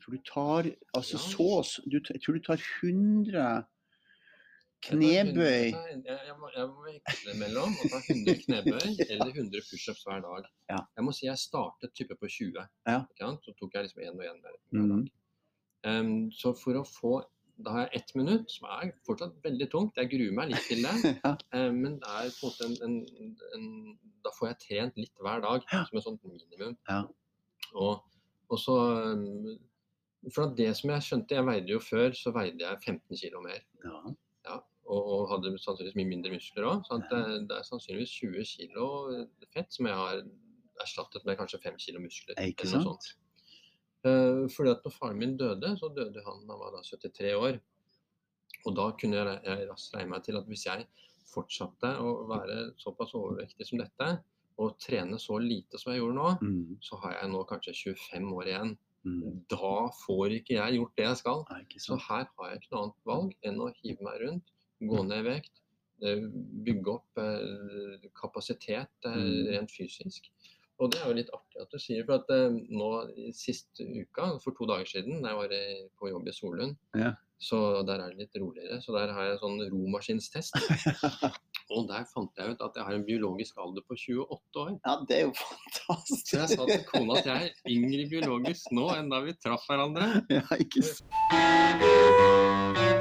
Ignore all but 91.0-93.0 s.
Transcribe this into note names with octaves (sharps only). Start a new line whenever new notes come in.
A5
F3 C#4 E4 G#5
F#2 G3 G#4 B4
G2 C#6
A#2 F#3